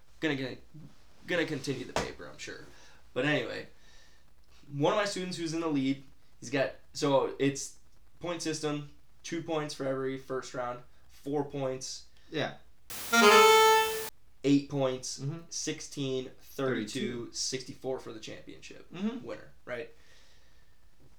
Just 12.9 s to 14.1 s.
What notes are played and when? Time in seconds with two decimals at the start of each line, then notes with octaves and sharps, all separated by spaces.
13.13 A#3
13.22 G#3
13.31 A4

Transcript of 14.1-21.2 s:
eight points, Mhm. 16, 32, 64 for the championship Mm-hmm. winner, right?